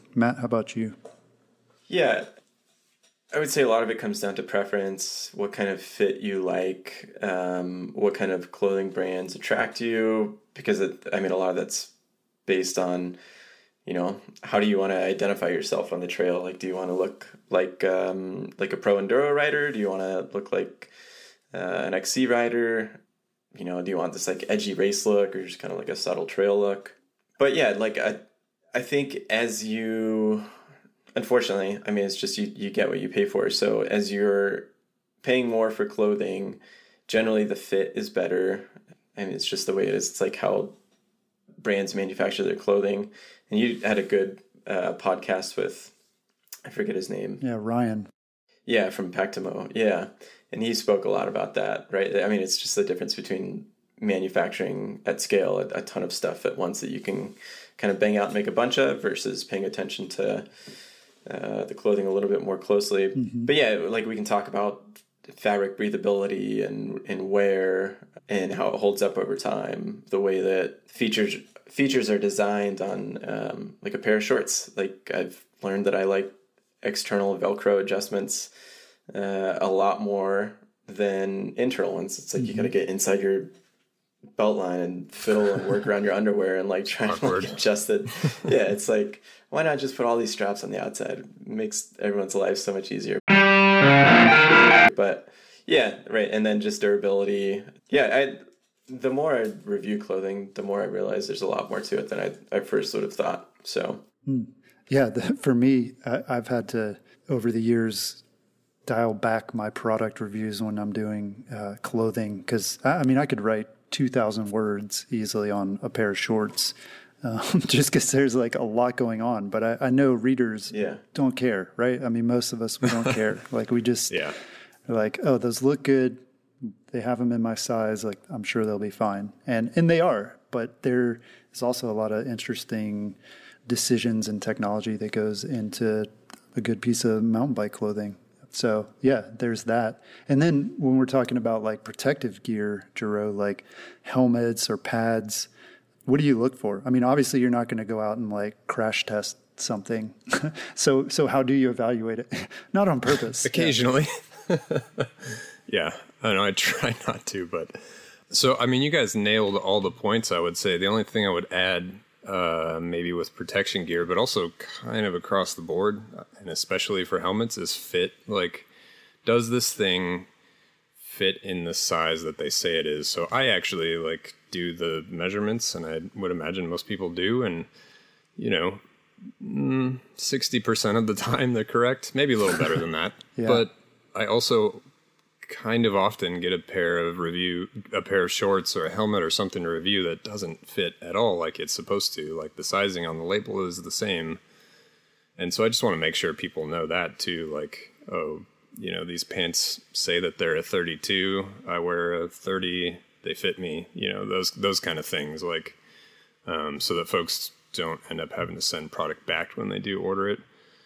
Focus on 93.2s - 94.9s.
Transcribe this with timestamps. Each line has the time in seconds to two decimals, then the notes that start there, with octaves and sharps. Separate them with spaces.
93.30 G3
93.81 C#3
94.06 A#2 F3 A3 B3 F4
94.28 A#4 G5
94.50 F4 A#4 B4
94.71 A2 F5 G5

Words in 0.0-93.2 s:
Matt, how about you? Yeah, I would say a lot of it comes down to preference, what kind of fit you like, um, what kind of clothing brands attract you. Because it, I mean, a lot of that's based on, you know, how do you want to identify yourself on the trail? Like, do you want to look like um, like a pro enduro rider? Do you want to look like uh, an XC rider? You know, do you want this like edgy race look or just kind of like a subtle trail look? But yeah, like I, I think as you unfortunately, I mean, it's just you, you get what you pay for. So as you're paying more for clothing, generally the fit is better. I mean, it's just the way it is. It's like how brands manufacture their clothing. And you had a good uh, podcast with, I forget his name. Yeah, Ryan. Yeah, from Pactimo. Yeah. And he spoke a lot about that, right? I mean, it's just the difference between manufacturing at scale a, a ton of stuff at once that you can kind of bang out and make a bunch of versus paying attention to uh, the clothing a little bit more closely. Mm-hmm. But yeah, like we can talk about fabric breathability and and wear and how it holds up over time. The way that features features are designed on um, like a pair of shorts. Like I've learned that I like external Velcro adjustments uh, a lot more than internal ones. It's like mm-hmm. you got to get inside your belt line and fiddle and work around your underwear and like try to like adjust it. yeah, it's like why not just put all these straps on the outside? It makes everyone's life so much easier.